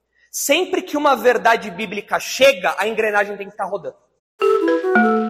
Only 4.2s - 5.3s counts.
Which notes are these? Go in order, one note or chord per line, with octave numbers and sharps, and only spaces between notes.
G4 A4
E4
B4
F#4
A3
A4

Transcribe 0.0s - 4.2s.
sempre que uma verdade bíblica chega, a engrenagem tem que estar rodando.